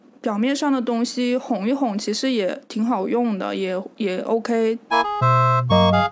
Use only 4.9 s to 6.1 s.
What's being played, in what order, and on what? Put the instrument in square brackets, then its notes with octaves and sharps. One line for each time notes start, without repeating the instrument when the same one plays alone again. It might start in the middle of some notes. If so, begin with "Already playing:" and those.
[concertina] A#3 E4 G#5
G#4
[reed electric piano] B2 [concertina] C5 E5
[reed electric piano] G2 F#3 D#5 [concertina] A#3 C#6
[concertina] G#4 F5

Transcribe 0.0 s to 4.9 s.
表面上的东西哄一哄，其实也挺好用的，也也 OK。